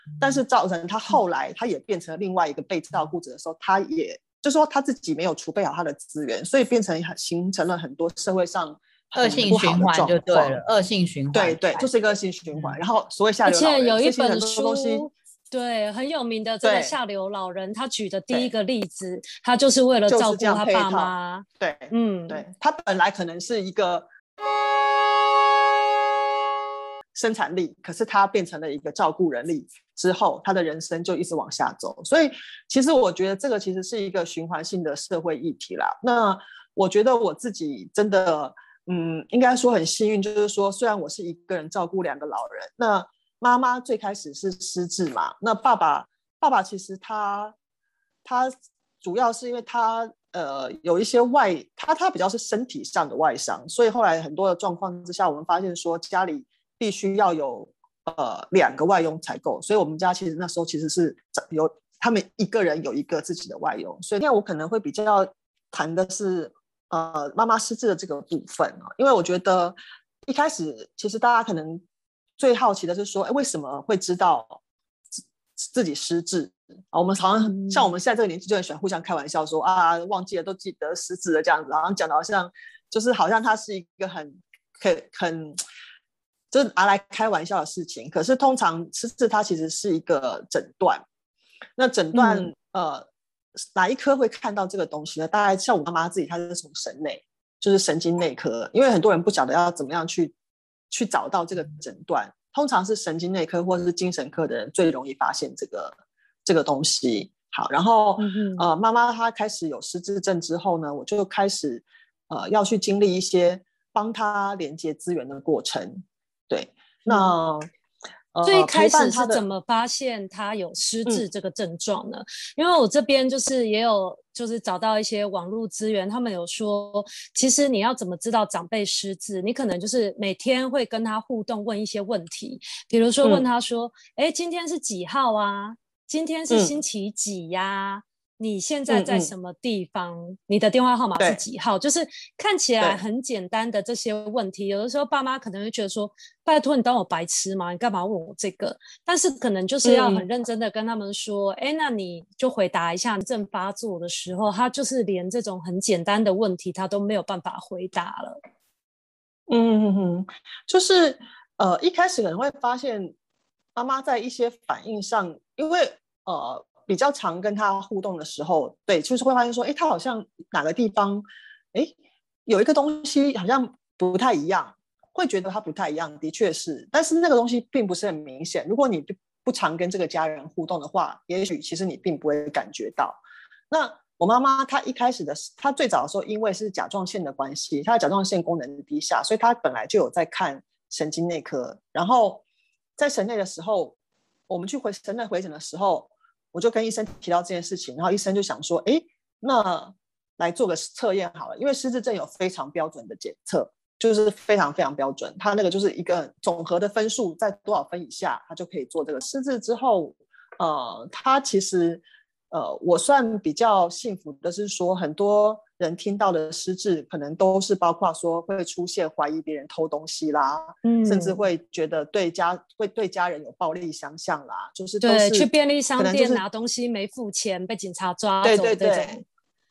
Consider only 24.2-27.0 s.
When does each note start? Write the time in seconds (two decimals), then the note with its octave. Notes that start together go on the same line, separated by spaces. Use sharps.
24.40 G#4 C#5